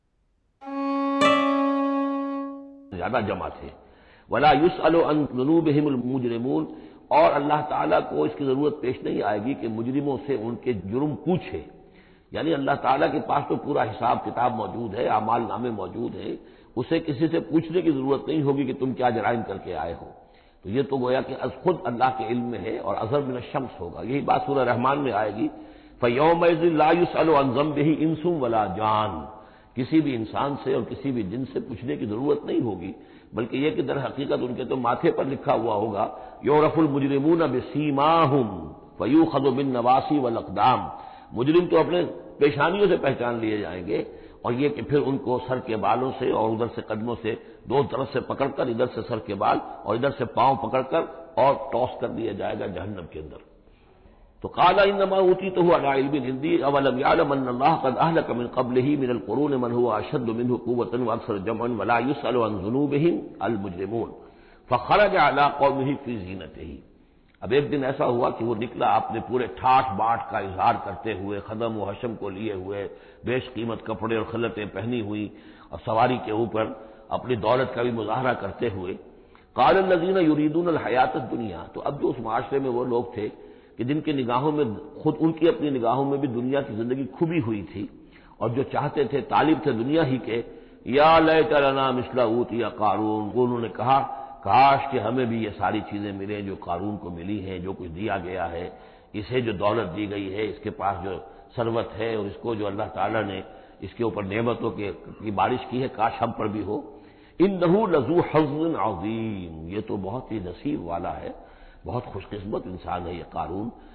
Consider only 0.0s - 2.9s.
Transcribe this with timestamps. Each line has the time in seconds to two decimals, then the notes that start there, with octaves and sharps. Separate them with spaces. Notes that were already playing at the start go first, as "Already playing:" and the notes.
0.67 C#4
1.21 D5 E5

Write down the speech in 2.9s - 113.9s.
زیادہ جمع تھے۔ ولا یوس المجرمون۔ اور اللہ تعالیٰ کو اس کی ضرورت پیش نہیں آئے گی کہ مجرموں سے ان کے جرم پوچھے۔ یعنی اللہ تعالیٰ کے پاس تو پورا حساب کتاب موجود ہے، اعمال نامے موجود ہیں، اسے کسی سے پوچھنے کی ضرورت نہیں ہوگی کہ تم کیا جرائم کر کے آئے ہو۔ تو یہ تو گویا کہ از خود اللہ کے علم میں ہے اور اظہر بن شمس ہوگا۔ یہی بات سورہ رحمان میں آئے گی۔ فیوم الزم بہی انسم ولا جان۔ کسی بھی انسان سے اور کسی بھی جن سے پوچھنے کی ضرورت نہیں ہوگی، بلکہ یہ کہ در حقیقت ان کے تو ماتھے پر لکھا ہوا ہوگا۔ یورف المجرمون اب سیما فیو خد و بن نواسی و مجرم تو اپنے پیشانیوں سے پہچان لیے جائیں گے۔ اور یہ کہ پھر ان کو سر کے بالوں سے اور ادھر سے قدموں سے دو طرف سے پکڑ کر، ادھر سے سر کے بال اور ادھر سے پاؤں پکڑ کر اور ٹاس کر دیا جائے گا جہنم کے اندر۔ تو کالا انما اوتی تو ہوا علم ہندی اولم یعلم ان اللہ قد اهلك من قبله من القرون من هو اشد منه قوه واكثر جمعا ولا يسأل عن ذنوبهم المجرمون۔ فخرج على قومه في زينته اب ایک دن ایسا ہوا کہ وہ نکلا اپنے پورے ٹھاٹ باٹ کا اظہار کرتے ہوئے قدم و حشم کو لیے ہوئے، بیش قیمت کپڑے اور خلطیں پہنی ہوئی اور سواری کے اوپر اپنی دولت کا بھی مظاہرہ کرتے ہوئے قال الزین یریدون الحیات دنیا تو اب جو اس معاشرے میں وہ لوگ تھے کہ جن کی نگاہوں میں، خود ان کی اپنی نگاہوں میں بھی دنیا کی زندگی کھبی ہوئی تھی اور جو چاہتے تھے، طالب تھے دنیا ہی کے، یا لیے چلنا مسلح اوت یا قارون انہوں نے کہا کاش کہ ہمیں بھی یہ ساری چیزیں ملیں جو قارون کو ملی ہیں، جو کچھ دیا گیا ہے۔ اسے جو دولت دی گئی ہے، اس کے پاس جو ثروت ہے اور اس کو جو اللہ تعالیٰ نے اس کے اوپر نعمتوں کی بارش کی ہے، کاش ہم پر بھی ہو۔ ان نحو لذو حزن عظیم۔ یہ تو بہت ہی نصیب والا ہے، بہت خوش قسمت انسان ہے یہ قارون۔